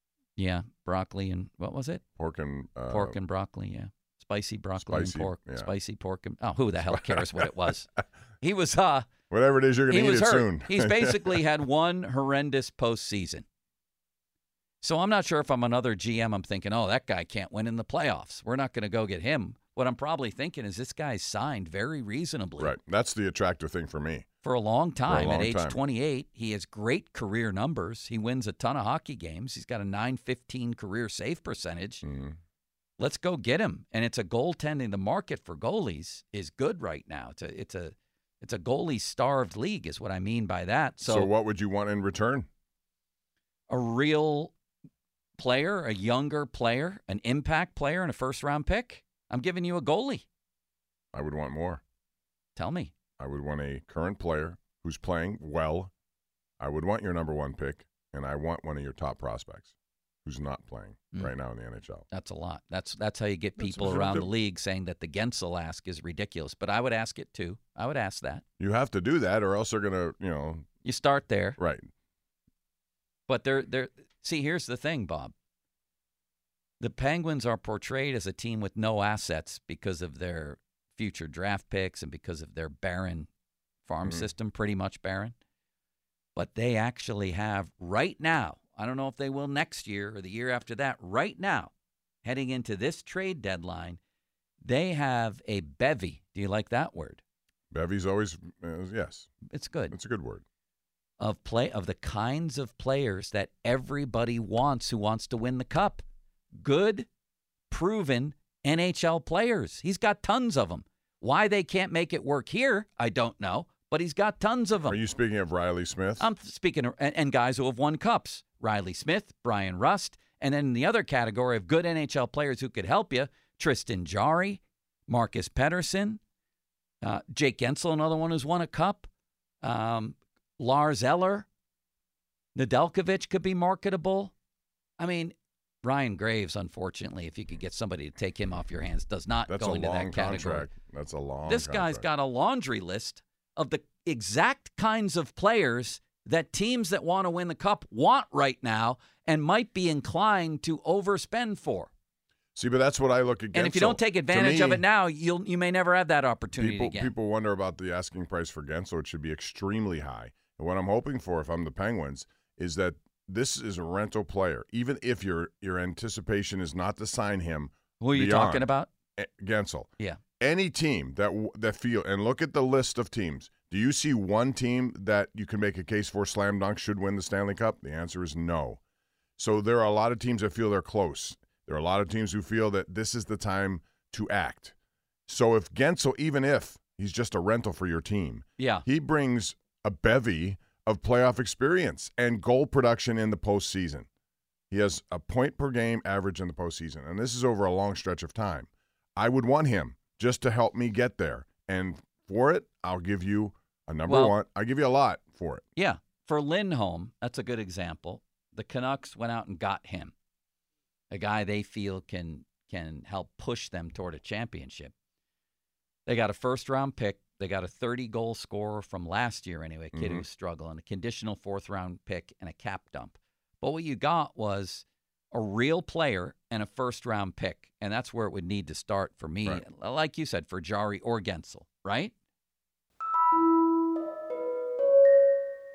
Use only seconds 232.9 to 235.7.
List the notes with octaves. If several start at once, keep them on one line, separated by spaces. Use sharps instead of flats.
E6
B5
E4
D#5
B4
C#5
A#6